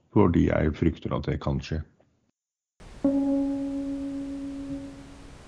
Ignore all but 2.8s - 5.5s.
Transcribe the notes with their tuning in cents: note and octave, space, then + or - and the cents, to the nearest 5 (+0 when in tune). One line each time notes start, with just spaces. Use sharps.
C#4 +0 C#5 +0